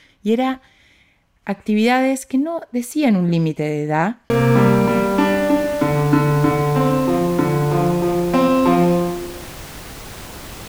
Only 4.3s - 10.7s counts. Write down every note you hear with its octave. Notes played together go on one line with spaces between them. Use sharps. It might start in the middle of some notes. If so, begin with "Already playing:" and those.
Already playing: C3 A#3
G3
G3
D4
D4
D3
D3
D3
C4
F3
D3
F3
F3
C4
F3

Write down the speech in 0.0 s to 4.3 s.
y era actividades que no decían un límite de edad.